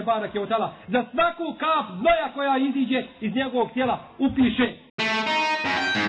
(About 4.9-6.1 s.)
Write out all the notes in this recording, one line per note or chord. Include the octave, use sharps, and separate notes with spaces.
A3
D#4
F#2
G5
G#2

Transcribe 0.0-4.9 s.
barak je otala, za svaku kap znoja koja iziđe iz njegovog tijela upiše,